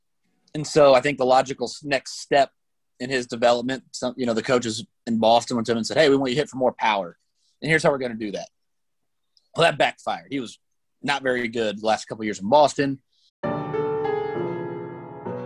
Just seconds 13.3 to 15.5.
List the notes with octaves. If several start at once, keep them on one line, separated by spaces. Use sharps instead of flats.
E1 D#2 D3 F#3 D5
A4
G#4
E1 E2 C#3 F3
B2 F#3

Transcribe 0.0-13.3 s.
And so I think the logical next step in his development, some you know the coaches in Boston went to him and said, "Hey, we want you to hit for more power, and here's how we're going to do that." Well, that backfired. He was not very good the last couple years in Boston.